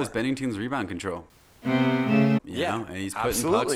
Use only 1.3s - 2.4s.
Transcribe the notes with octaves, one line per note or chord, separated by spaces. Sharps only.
C3 B3
C#3 A3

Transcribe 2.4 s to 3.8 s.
You Yeah, know? and he's putting absolutely.